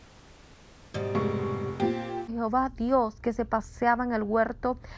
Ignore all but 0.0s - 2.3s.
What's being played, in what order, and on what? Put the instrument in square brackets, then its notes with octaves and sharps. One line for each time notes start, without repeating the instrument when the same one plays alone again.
[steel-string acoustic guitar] G#2 B2 G3
[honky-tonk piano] F1 G#3 C#6
[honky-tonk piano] A#2 G4 [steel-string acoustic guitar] C4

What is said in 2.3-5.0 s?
Jehová Dios que se paseaba en el huerto